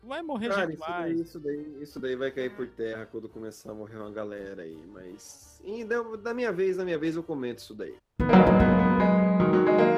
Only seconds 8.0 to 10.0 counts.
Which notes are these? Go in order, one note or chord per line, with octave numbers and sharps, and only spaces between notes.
D#3 B3
F#3 A#3
G#3
F#3 A#3
F#3 B3
B3
G#3
D#3 F#3
F#3
G#3
A#3